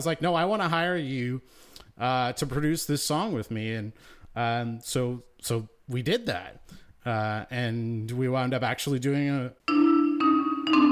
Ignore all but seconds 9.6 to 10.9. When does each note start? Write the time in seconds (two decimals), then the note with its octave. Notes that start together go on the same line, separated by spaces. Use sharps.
9.68 D4 E4
10.20 C#4 D#4
10.67 D#4
10.73 C4 D4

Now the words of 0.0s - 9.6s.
like, No, I want to hire you uh, to produce this song with me. And um, so so we did that. Uh, and we wound up actually doing a,